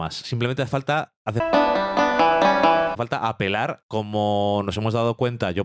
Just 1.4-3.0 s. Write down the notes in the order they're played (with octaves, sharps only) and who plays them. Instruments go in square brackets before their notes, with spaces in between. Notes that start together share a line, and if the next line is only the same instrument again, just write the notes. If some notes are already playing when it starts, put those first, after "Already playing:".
Already playing: [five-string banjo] E4 E5
B3 D4
G3
B3 D4
E3
G3 C#4
E3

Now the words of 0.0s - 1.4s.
más. Simplemente hace falta, hace